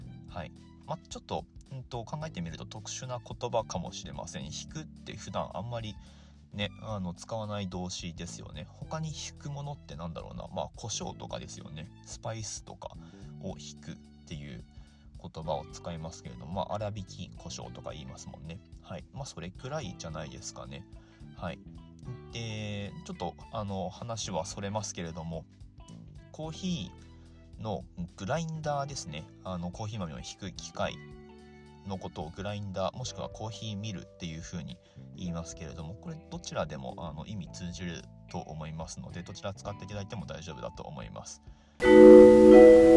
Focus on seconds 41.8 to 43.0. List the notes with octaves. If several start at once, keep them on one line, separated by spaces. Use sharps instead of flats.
A3 D#4 F#4 B4
E4 B4 D#5 F#5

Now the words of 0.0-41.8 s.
はい。まあ、ちょっと,、うんと考えてみると特殊な言葉かもしれません。引くって普段あんまりね、あの使わない動詞ですよね。他に引くものってなんだろうな。まあ胡椒とかですよね。スパイスとかを引くっていう言葉を使いますけれども、まあ、粗挽き胡椒とか言いますもんね。はい。まあ、それくらいじゃないですかね。はい。で、ちょっと、あの、話はそれますけれども、コーヒーのグラインダーですね。あの、コーヒー豆を引く機械のことをグラインダーもしくはコーヒーミルっていう風に言いますけれどもこれどちらでもあの意味通じると思いますのでどちら使っていただいても大丈夫だと思います